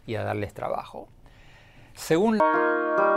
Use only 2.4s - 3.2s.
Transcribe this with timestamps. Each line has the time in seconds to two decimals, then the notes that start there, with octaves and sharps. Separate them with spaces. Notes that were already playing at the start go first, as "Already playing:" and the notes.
Already playing: D#4 A#4 C#5 D#5
2.53 A#3 F4
2.97 G3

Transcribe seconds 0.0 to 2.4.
y a darles trabajo. Según